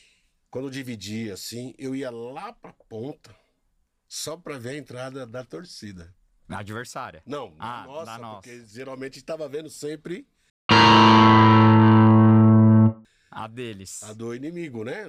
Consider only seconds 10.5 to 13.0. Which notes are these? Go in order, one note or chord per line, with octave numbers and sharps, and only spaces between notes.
A2 A#4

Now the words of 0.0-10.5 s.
quando dividia assim, eu ia lá pra ponta só pra ver a entrada da torcida. A adversária. Não, Ah, da nossa, da nossa. porque geralmente estava vendo sempre